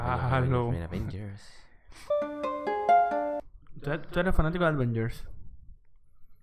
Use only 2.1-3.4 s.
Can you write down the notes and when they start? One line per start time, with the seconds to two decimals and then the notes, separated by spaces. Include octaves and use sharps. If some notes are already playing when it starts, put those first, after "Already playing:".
Already playing: D5
2.22 D4
2.43 C5
2.67 G#4
2.89 F5
3.11 D4